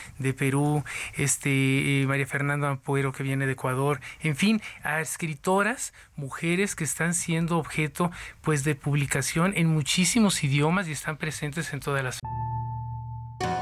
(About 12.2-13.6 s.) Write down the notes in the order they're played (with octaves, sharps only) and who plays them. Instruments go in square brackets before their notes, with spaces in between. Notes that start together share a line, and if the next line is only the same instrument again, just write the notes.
[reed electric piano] D2 A#2 A5
[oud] F2 F#4